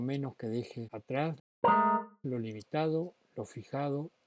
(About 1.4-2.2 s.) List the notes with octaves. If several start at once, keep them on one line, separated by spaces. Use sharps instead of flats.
G#3 A3 A#4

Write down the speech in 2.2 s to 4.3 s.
lo limitado, lo fijado,